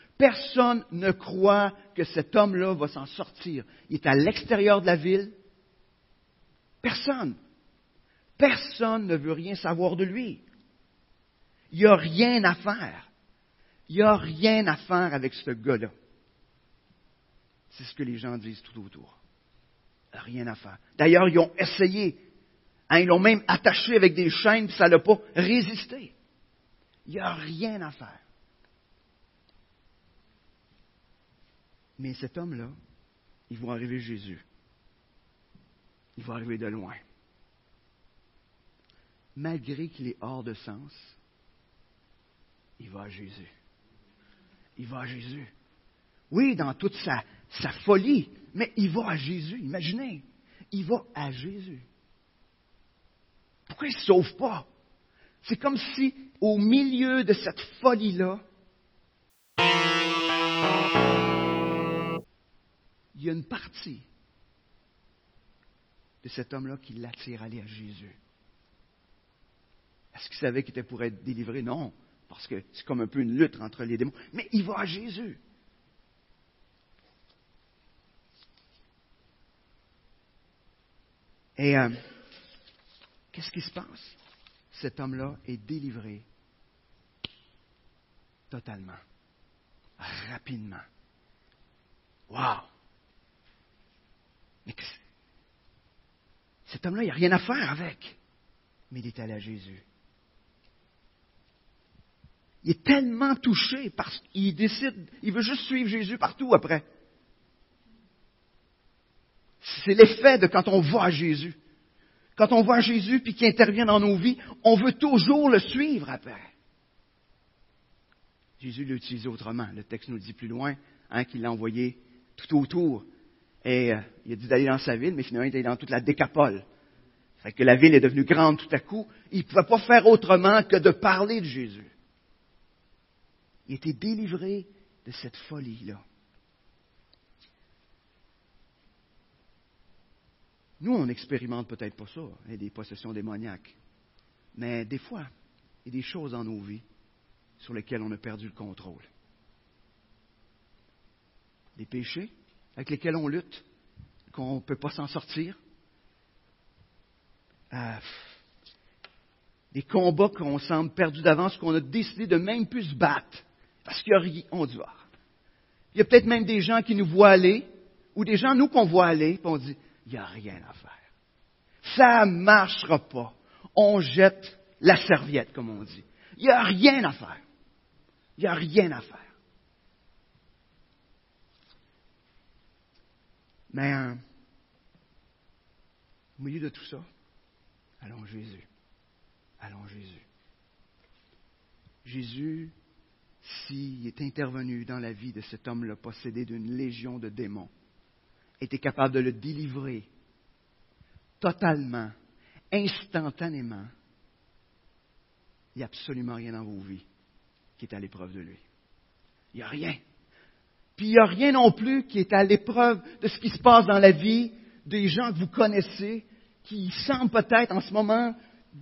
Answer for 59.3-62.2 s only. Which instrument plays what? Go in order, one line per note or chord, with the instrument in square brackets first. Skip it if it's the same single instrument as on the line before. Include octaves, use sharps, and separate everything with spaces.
[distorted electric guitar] E3 [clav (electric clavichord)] F3 A#4
[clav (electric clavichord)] E4 G5
D#3 F#3
B1 C#4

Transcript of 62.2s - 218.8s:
il y a une partie de cet homme-là qui l'attire à aller à Jésus. Est-ce qu'il savait qu'il était pour être délivré? Non, parce que c'est comme un peu une lutte entre les démons. Mais il va à Jésus. Et euh, qu'est-ce qui se passe? Cet homme-là est délivré totalement, rapidement. Wow! Mais cet homme-là, il n'y a rien à faire avec. Mais il est allé à Jésus. Il est tellement touché parce qu'il décide, il veut juste suivre Jésus partout après. C'est l'effet de quand on voit Jésus. Quand on voit Jésus puis qu'il intervient dans nos vies, on veut toujours le suivre après. Jésus l'a utilisé autrement. Le texte nous dit plus loin hein, qu'il l'a envoyé tout autour. Et euh, il a dit d'aller dans sa ville, mais finalement il est allé dans toute la décapole. Fait que la ville est devenue grande tout à coup. Il ne pouvait pas faire autrement que de parler de Jésus. Il était délivré de cette folie-là. Nous, on n'expérimente peut-être pas ça, hein, des possessions démoniaques. Mais des fois, il y a des choses dans nos vies sur lesquelles on a perdu le contrôle. Des péchés avec lesquels on lutte, qu'on ne peut pas s'en sortir. Euh, des combats qu'on semble perdus d'avance, qu'on a décidé de même plus se battre. Parce qu'il y a rien, on dit, ah. Il y a peut-être même des gens qui nous voient aller, ou des gens, nous, qu'on voit aller, puis on dit, il n'y a rien à faire. Ça ne marchera pas. On jette la serviette, comme on dit. Il n'y a rien à faire. Il n'y a rien à faire. Mais euh, Au milieu de tout ça, allons Jésus. Allons Jésus. Jésus, s'il est intervenu dans la vie de cet homme-là possédé d'une légion de démons, était capable de le délivrer totalement, instantanément, il n'y a absolument rien dans vos vies qui est à l'épreuve de lui. Il n'y a rien. Puis il n'y a rien non plus qui est à l'épreuve de ce qui se passe dans la vie des gens que vous connaissez, qui semblent peut-être en ce moment